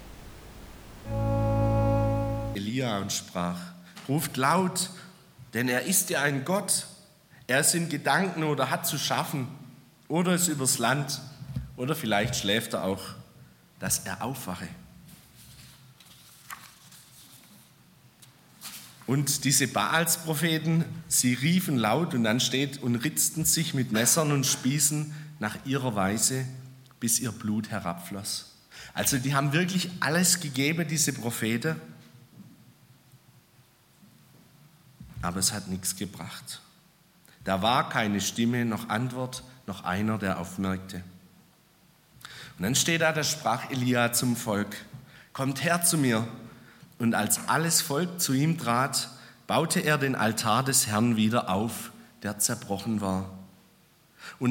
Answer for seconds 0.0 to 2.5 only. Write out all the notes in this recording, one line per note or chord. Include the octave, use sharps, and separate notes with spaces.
A1 C#4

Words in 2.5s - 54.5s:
Elia und sprach, ruft laut, denn er ist ja ein Gott. Er ist in Gedanken oder hat zu schaffen oder ist übers Land oder vielleicht schläft er auch, dass er aufwache. Und diese Baalspropheten, sie riefen laut und dann steht und ritzten sich mit Messern und Spießen nach ihrer Weise, bis ihr Blut herabfloss. Also die haben wirklich alles gegeben, diese Propheten, aber es hat nichts gebracht. Da war keine Stimme, noch Antwort, noch einer, der aufmerkte. Und dann steht da, da sprach Elia zum Volk, kommt her zu mir. Und als alles Volk zu ihm trat, baute er den Altar des Herrn wieder auf, der zerbrochen war. Und